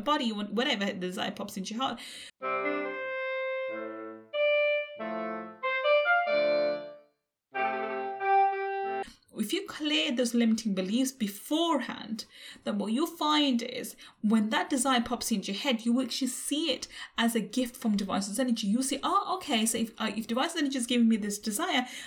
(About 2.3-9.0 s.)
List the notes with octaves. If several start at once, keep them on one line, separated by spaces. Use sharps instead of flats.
C3 G3 C4
D4
C5
A2 A3
D5
A2 F3 A3
C5
D5
F5
D3 F3 A3 D5
C3 A3 G4 A4
G4
A4
G4
G4
G4
C3 A3